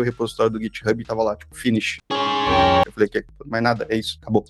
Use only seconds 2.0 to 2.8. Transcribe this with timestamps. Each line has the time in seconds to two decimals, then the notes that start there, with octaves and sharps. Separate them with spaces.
2.11 C#4 G#4 C5
2.46 C2 F2 F3 C#4 A#4 C#5 G5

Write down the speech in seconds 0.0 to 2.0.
o repositório do GitHub e tava lá, tipo, finish.